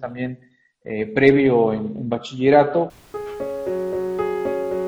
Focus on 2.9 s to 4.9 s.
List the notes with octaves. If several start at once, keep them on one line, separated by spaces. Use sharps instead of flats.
G#4
C#4
F#3
F#3
G#4
C#4
F#3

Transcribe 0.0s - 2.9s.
también eh, previo en, bachillerato,